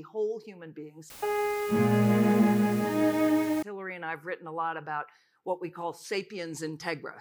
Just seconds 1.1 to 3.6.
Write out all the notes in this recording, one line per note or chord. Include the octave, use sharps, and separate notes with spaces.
G#4
A#2 G#3
D#4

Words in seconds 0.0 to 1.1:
whole human beings.